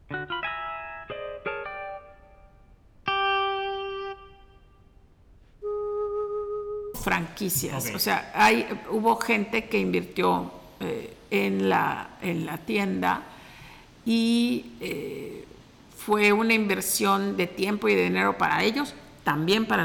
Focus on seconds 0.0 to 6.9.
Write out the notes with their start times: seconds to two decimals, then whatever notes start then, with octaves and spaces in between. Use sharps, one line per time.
0.11 D3 F#4
0.30 F4 B5
0.43 E5 G#5 A#5 E6
1.10 G#4 C5 D5 D#5
1.46 G#4 A#4 C#5 A5
1.65 D5 G5 D6
3.08 G4
5.62 G#4